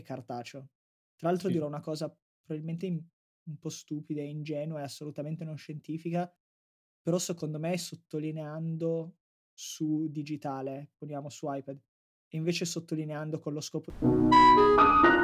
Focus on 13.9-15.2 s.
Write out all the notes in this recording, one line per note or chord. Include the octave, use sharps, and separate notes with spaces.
B2 D#3
B5
G#4
D4 D6 D#6
F4 A#5 F#6 A#6